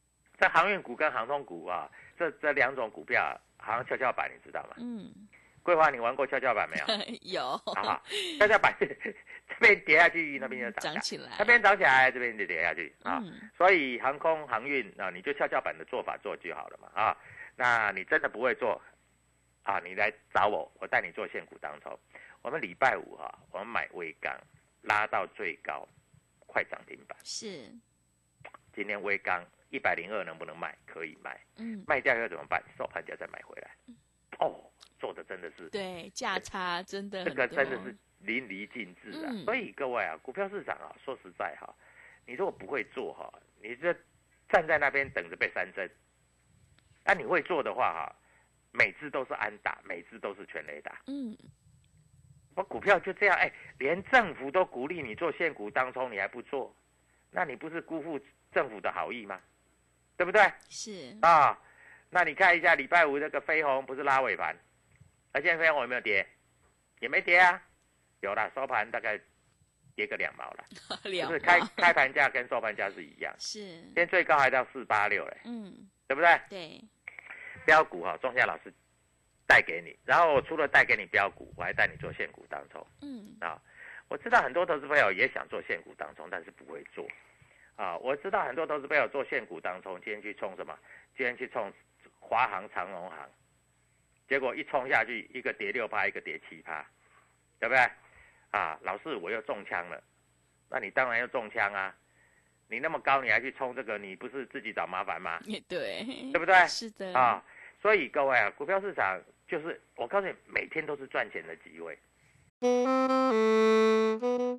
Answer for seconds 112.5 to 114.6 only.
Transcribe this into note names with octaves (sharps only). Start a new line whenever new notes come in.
B3
C4
C4
A3
B3
B3